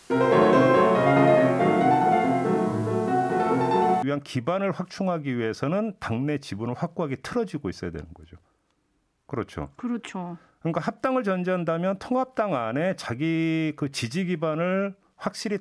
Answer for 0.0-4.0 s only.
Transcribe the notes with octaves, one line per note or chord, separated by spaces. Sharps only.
C3 A#4
C5
D#3 F#3 A3 C#5
C#5
C3 C5
F#3 A3 C#5
C#3 D#5
F5
F3 A3 D#5
D#5
C3 C#5
D#3 F#3 A3 F5
C3 F#5
A5
F3 A3 F#5
F5
C3
D#3 F#3 A3
A2
F#3 A3
C3 F#4
F3 A3 F#4
A4
C3 A#4
A5
F#3 A3 A5
F#5